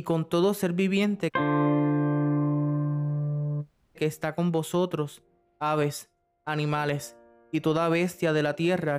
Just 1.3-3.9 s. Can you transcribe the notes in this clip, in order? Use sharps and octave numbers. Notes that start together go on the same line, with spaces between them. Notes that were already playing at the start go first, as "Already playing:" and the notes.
D3 D4 F4 C5